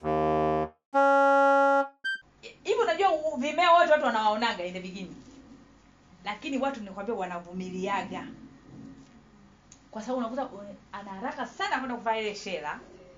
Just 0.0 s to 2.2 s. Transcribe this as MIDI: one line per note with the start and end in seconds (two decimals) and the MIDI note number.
0.02 0.63 39
0.94 1.81 61
2.05 2.14 91